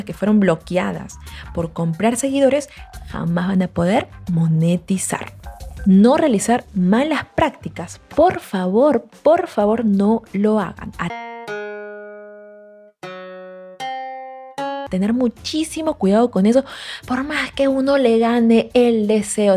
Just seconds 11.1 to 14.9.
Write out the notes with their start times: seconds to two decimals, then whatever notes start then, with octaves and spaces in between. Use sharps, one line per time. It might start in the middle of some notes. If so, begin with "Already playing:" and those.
Already playing: A#3
11.48 G#3
13.03 F#3
13.80 C4
14.58 C#4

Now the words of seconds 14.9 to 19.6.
tener muchísimo cuidado con eso, por más que uno le gane el deseo